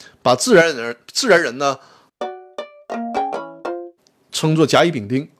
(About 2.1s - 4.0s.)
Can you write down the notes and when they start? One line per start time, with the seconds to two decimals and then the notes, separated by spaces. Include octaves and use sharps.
2.21 F#4 D5
2.58 D5
2.90 A#3 D#5 F5
3.15 C#4 G#4 G5
3.33 E3 C#4 B5
3.65 F4 C5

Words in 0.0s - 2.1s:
把自然人自然人呢